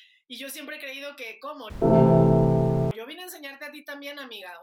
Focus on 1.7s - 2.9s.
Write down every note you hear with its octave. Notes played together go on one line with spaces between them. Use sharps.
C3 E3 A3